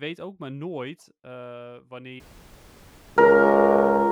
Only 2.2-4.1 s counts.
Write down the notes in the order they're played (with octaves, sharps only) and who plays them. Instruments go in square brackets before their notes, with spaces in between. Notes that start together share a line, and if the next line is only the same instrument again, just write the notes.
[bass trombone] C#2 [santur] A#4